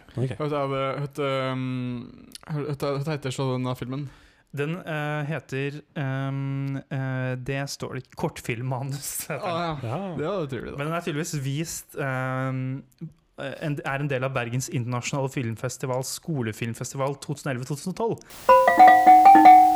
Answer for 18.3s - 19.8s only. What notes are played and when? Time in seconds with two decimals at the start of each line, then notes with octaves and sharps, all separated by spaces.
18.49 C5 B5
18.68 F5
18.78 D#4 F#5
18.88 F5
19.07 D#4 F#5
19.25 G5
19.35 D#4
19.45 F#5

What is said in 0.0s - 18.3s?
Ok. Vet du vet du, vet du- Hva heter så denne filmen? Den uh, heter um, uh, Det står det ikke. Kortfilmmanus. Ah, ja. Ja. Det var utrolig, da. Men den er tydeligvis vist um, en, Er en del av Bergens internasjonale filmfestival skolefilmfestival 2011-2012.